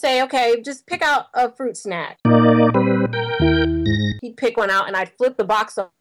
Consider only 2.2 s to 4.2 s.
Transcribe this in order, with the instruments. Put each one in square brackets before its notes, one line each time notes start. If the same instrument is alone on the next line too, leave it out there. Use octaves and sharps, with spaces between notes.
[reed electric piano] A#2 [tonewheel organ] A#3 D#4 D5
[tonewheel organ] G3 C4 B4
A#4 G5 G6
[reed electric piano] D#2 E4
[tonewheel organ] G#2 A#6